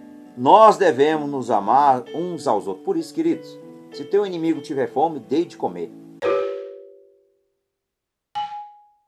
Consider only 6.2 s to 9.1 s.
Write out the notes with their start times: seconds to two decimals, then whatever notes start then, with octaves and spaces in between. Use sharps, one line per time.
6.22 F4 G4 A#4 B4 C#5
8.35 G#5